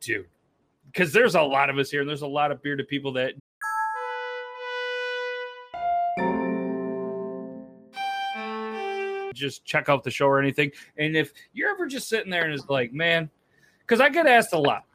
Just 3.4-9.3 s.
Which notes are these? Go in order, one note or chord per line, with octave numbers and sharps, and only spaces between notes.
A5 E6 G#6
B4
B4
F5
C3 F#3 A3 C4 A#5 A6 D7
G5
A3
G4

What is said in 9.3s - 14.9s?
just check out the show or anything. And if you're ever just sitting there and it's like, man, because I get asked a lot.